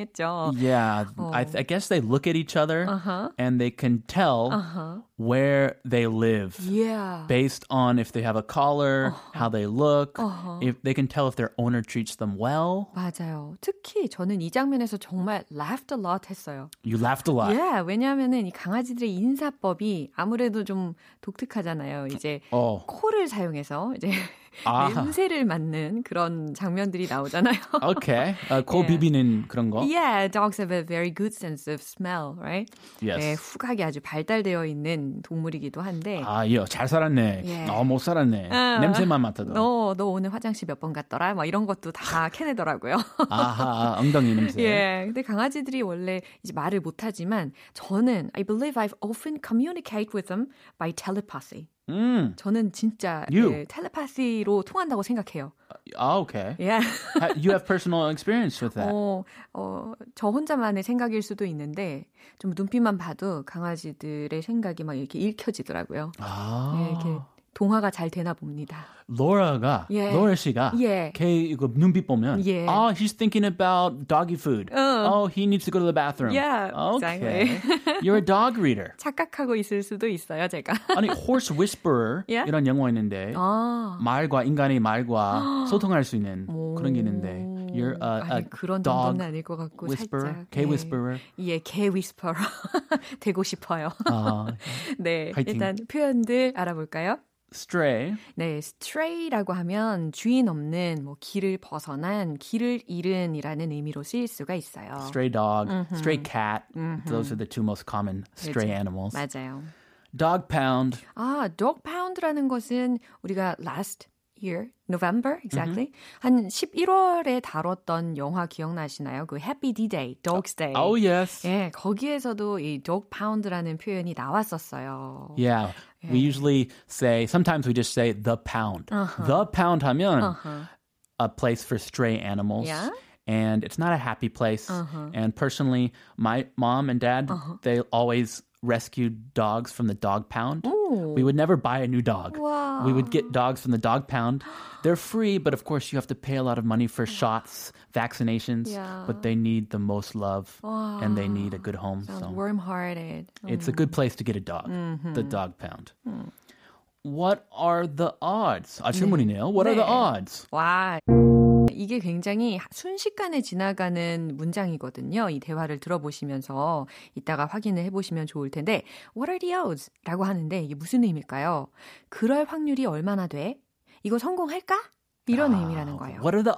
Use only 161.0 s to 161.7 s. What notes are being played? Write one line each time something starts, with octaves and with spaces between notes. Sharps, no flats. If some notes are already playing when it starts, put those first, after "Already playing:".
D2 C3 A#3 F4